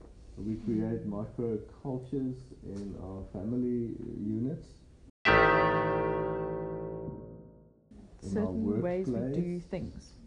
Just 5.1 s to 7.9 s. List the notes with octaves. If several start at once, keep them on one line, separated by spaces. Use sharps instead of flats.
A1 D#3 A3 G4 E5